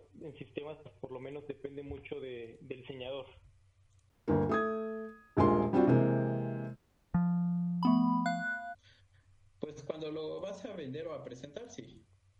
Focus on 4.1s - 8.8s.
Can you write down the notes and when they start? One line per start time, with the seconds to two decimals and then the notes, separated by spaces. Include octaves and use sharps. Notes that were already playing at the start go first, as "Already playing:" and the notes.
4.28 G1 D2 A#3
4.49 A3 D#6 G#6
5.37 D#1 A#1 G#3 A#3 F4 C6
5.73 G3 C4 D4 F4 F#4
5.87 C3 E3 G#3 A#3 C4
7.14 F3
7.83 A3 B3 B5
8.26 F5 F#6